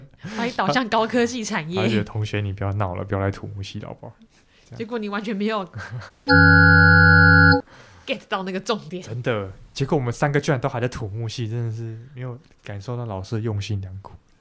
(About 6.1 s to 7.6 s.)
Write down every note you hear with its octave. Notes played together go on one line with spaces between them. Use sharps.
F#2 E3 C#4 F6 F#6 G#6